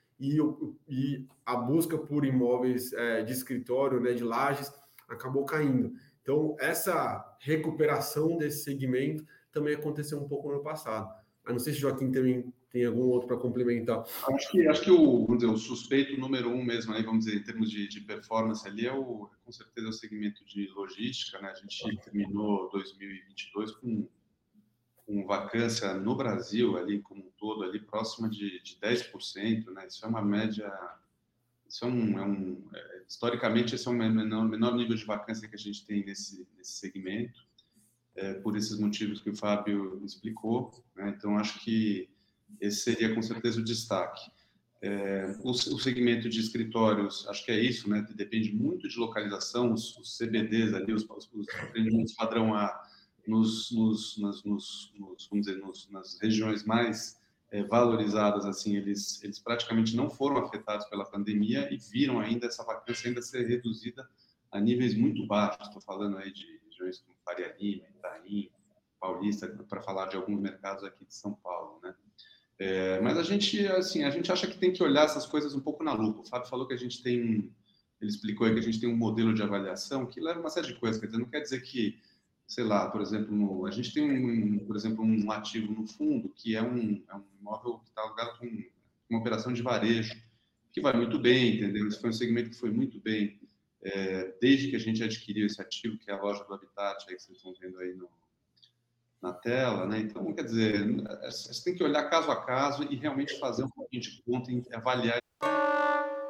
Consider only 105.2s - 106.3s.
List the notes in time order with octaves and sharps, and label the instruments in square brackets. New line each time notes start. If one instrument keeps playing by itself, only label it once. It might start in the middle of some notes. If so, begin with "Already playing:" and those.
[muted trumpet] D4 [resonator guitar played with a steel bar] D#4 C#5